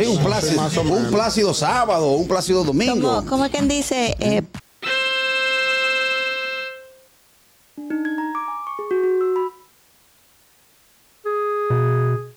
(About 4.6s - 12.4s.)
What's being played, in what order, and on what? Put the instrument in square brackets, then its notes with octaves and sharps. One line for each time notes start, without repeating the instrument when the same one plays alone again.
[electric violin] C5 E6
[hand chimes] D4
D#4
G#6
A#5
D6
G#5
C#6
G#4
F#4
F#4
E6
B5
[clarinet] G#4
[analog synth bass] B2